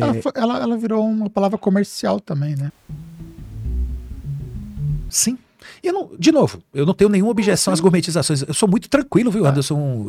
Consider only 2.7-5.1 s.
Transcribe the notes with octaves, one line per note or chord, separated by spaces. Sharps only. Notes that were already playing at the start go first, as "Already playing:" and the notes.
E3
E4
G#1
A2
B1
B1
C#4
C#3
B2
G#3
D3
E1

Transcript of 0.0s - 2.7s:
Ela, foi, ela, ela, virou uma palavra comercial também, né?